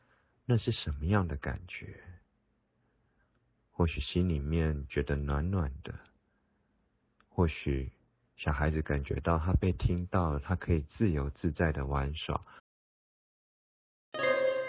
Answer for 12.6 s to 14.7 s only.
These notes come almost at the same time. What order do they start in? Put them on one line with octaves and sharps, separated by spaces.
D#5 C#5 C5